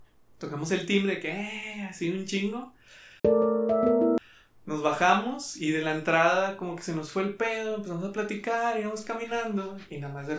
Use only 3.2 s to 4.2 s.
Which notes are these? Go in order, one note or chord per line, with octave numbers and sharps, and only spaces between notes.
A3 A4 A#4 D5
C#5
E5
B3 A#4
E4